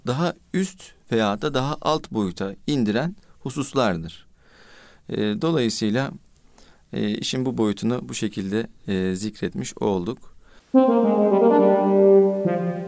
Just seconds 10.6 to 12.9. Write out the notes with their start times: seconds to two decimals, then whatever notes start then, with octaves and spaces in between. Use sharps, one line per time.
10.74 C4
10.88 A#3
11.03 G#3
11.17 G#3
11.31 G3
11.41 A#3
11.50 D4
11.59 G3
12.45 F3